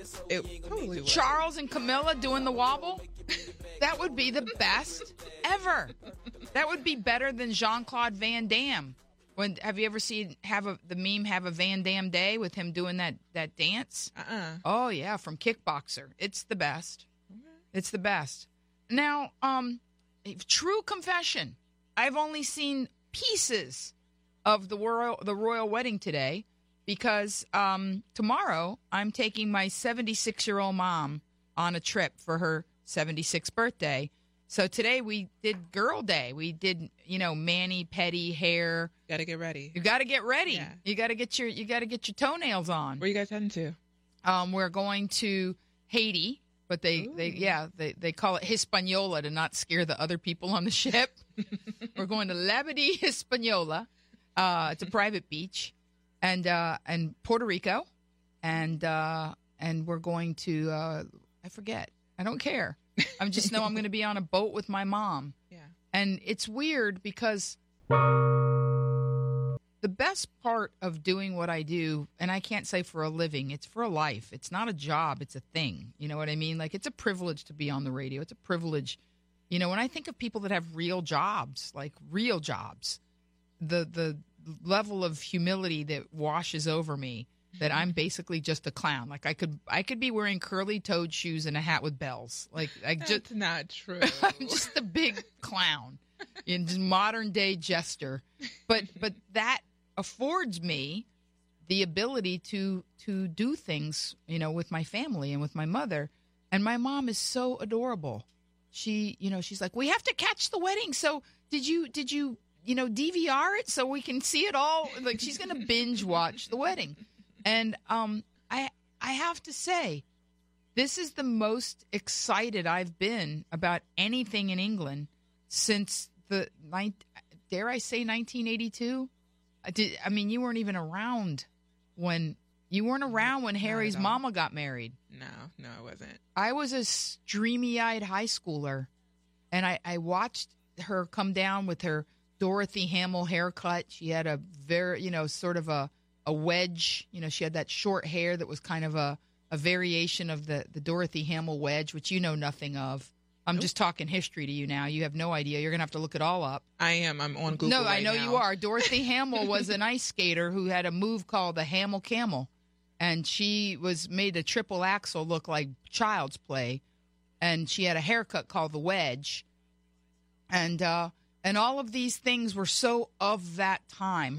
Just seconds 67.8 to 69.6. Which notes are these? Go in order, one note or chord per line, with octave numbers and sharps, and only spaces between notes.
C3 A#4 D5 C#6 D#6